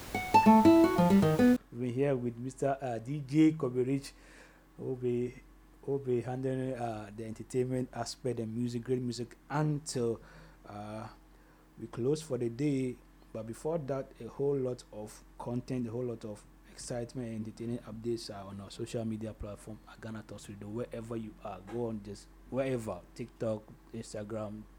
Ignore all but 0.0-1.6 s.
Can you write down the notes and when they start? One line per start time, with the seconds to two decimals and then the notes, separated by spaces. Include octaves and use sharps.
0.14 F#5
0.34 A5
0.46 A3
0.65 E4
0.84 F#4
0.98 F3
1.10 G3
1.22 D#3
1.39 B3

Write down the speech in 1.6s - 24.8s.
We've been here with Mr. Uh, DJ Kobe Rich, who will be, who will be handling uh, the entertainment aspect and music, great music, until uh, we close for the day. But before that, a whole lot of content, a whole lot of excitement and entertaining updates are on our social media platform at Ghana Talks Radio. Wherever you are, go on just wherever TikTok, Instagram,